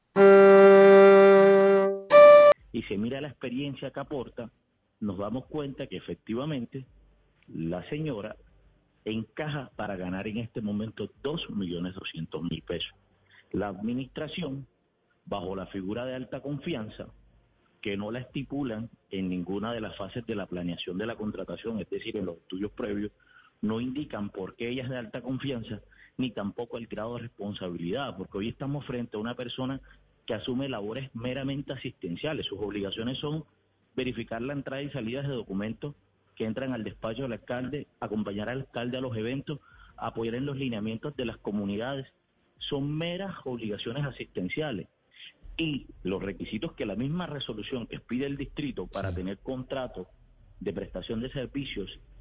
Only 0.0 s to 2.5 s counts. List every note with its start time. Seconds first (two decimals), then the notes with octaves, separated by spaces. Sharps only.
0.17 G3
2.11 D5